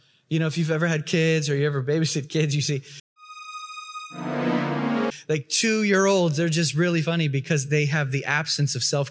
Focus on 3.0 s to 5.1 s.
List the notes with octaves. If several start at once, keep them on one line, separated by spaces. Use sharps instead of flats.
D#6
D3 F3 A#3 B3 D#4 E4
G#3 A#3 C4 C#4